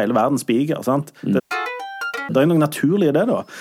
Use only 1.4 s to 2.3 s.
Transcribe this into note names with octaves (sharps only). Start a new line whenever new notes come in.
F4 F#4 G#4 A4
B4
G5
F6
A#3 C#4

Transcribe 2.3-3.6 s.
det er noe naturlig i det, da.